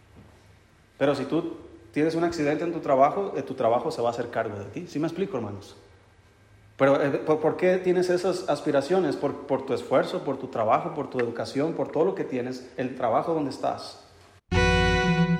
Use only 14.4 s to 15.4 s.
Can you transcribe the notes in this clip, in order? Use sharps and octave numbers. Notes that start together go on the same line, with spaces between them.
G#1 F2 F#4 B4
E3 F3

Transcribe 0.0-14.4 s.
Pero si tú tienes un accidente en tu trabajo, eh, tu trabajo se va a hacer cargo de ti. ¿Sí me explico, hermanos? Pero eh, ¿por, qué tienes esas aspiraciones? Por, por tu esfuerzo, por tu trabajo, por tu educación, por todo lo que tienes, el trabajo donde estás.